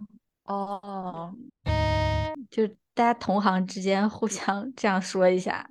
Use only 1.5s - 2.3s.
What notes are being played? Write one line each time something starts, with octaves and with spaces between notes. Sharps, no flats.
E1 D2 G#2 D#4